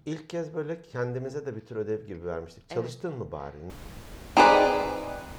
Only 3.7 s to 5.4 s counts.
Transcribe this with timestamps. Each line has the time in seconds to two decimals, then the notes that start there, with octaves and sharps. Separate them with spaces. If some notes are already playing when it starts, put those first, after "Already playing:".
4.37 C4 D#4 G#4 B4 D5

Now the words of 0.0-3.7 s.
İlk kez böyle kendimize de bir tür ödev gibi vermiştik. Çalıştın mı bari?